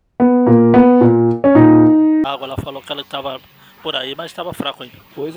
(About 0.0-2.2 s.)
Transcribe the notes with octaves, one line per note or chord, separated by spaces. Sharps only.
B3
A#2 A#3
B3
A#2
C#4
A#2 D#4